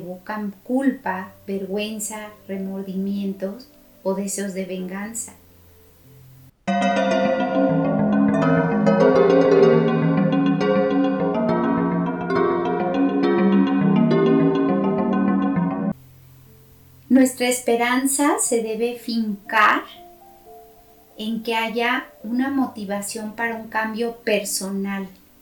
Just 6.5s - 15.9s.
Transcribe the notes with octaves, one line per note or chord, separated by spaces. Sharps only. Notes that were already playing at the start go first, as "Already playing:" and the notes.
G3 C#5 F5
C4 C#5 F5
C4 C5 E5
G3 C5 E5
G3
C4
C#4
E3
G#3
E3
C#4
E3
E5
C4 A#4 C#5
F3
G#3
F3 A#4 C#5
C4 G#4 C5
F3 G4 A#4
C#4 G#4 C5
G#4 C5
E3
G4 A#4
A#3 G#4 C5
E3
C#4
E3
G3
C#4
C#4
G3 G#4 C5
G3
C#4
C#4
F3
A#3
F3 F4 G#4
C#4
F3
F3
C4
C4
G4
F3 F4 G#4
F3
C4
G3
C#4
C#4
G3 F4 G#4
G3
C#4
C#4
E3
A#3
E3 E4 G4
C#4
E3
C#4
G3
A#3
G3
C#4
G3
C#4
F3
G#3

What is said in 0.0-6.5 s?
evocan culpa, vergüenza, remordimientos o deseos de venganza.